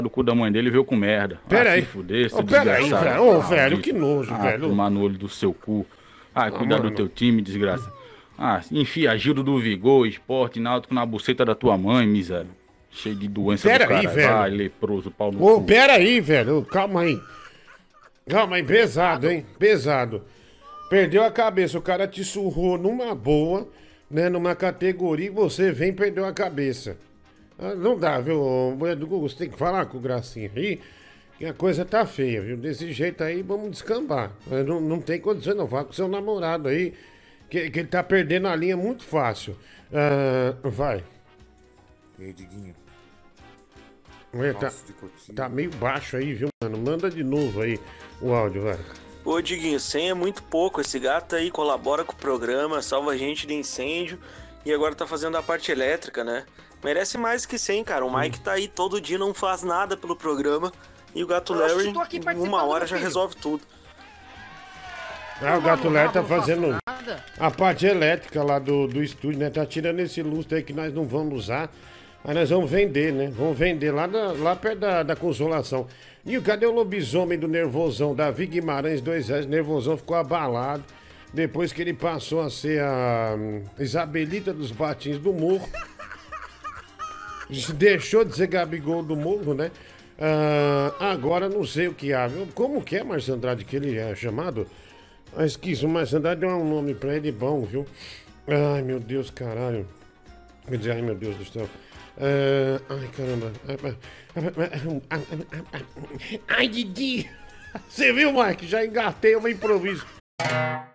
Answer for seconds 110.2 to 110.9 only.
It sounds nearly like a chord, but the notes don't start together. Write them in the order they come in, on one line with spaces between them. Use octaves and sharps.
E3 D#3 B2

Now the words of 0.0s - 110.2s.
do cu da mãe dele e veio com merda. Pera ah, aí. Se fuder, seu Ô, pera aí, velho. Ô, velho, que nojo, ah, velho. tomar no olho do seu cu. Ah, cuidar do teu time, desgraça. Ah, enfia Gildo do Vigor, esporte náutico na buceta da tua mãe, miséria. Cheio de doença Pera do aí, cara. velho. Vai, leproso, pau no Ô, cu. pera aí, velho. Calma aí. Calma aí, pesado, hein? Pesado. Perdeu a cabeça, o cara te surrou numa boa, né? Numa categoria e você vem e perdeu a cabeça. Ah, Não dá, viu? Mulher do Google, você tem que falar com o Gracinha aí, que a coisa tá feia, viu? Desse jeito aí, vamos descambar. Não, não tem condição, não. Fala com seu namorado aí, que, que ele tá perdendo a linha muito fácil. Ah, vai. E aí, Diguinho? Ué, tá, tá meio baixo aí, viu, mano? Manda de novo aí o áudio, vai. Ô Diguinho, 100 é muito pouco. Esse gato aí colabora com o programa, salva a gente de incêndio e agora tá fazendo a parte elétrica, né? Merece mais que 100, cara. O Mike tá aí todo dia, não faz nada pelo programa e o gato Larry, uma hora já filho. resolve tudo. Ah, o Gato Léo tá fazendo nada. a parte elétrica lá do, do estúdio, né? Tá tirando esse lustre aí que nós não vamos usar. Aí nós vamos vender, né? Vamos vender lá, na- lá perto da, da Consolação. E o- cadê o lobisomem do Nervosão? Davi Guimarães, dois reais. Nervosão ficou abalado. Depois que ele passou a ser a hum, Isabelita dos Batins do Morro. Deixou de ser Gabigol do Morro, né? Ah, agora não sei o que há. Como que é, Marcio Andrade, que ele é chamado? Ah, esqueci, o Marcio Andrade deu um nome pra ele bom, viu? Ai, meu Deus, caralho. Quer dizer, ai, meu Deus do céu. Ah, ai, caramba. Ai, Didi. Você viu, Mike? Já engatei uma improviso.